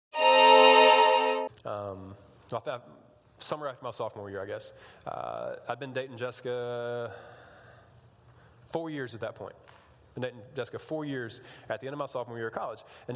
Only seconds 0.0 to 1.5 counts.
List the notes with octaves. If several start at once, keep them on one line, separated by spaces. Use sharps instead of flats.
C4 A4 C5 D#5 A#5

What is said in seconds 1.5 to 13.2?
um, summer after my sophomore year, I guess, uh, I'd been dating Jessica four years at that point. Been dating Jessica four years at the end of my sophomore year of college, and